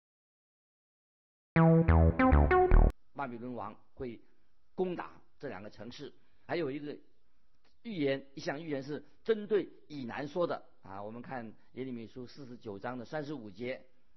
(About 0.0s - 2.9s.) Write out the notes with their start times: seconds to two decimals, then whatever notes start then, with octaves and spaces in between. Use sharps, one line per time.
1.56 E3
1.88 E2
2.19 C4
2.32 D2
2.51 F#4
2.71 D#1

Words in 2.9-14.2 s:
巴比伦王会攻打这两个城市。还有一个预言，一项预言是针对以南说的啊。我们看耶利米书四十九章的三十五节：